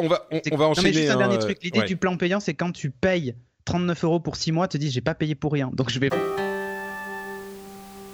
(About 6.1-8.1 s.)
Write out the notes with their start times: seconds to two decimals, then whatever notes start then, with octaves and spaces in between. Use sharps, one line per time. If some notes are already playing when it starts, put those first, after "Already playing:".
6.11 G2 E3 F3 F#4 G4 D#5 E5 G5
6.37 G3 A5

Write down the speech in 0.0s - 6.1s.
on va, on, on va non, enchaîner. mais juste un dernier truc. L'idée ouais. du plan payant, c'est quand tu payes 39 euros pour 6 mois, te dis j'ai pas payé pour rien, donc je vais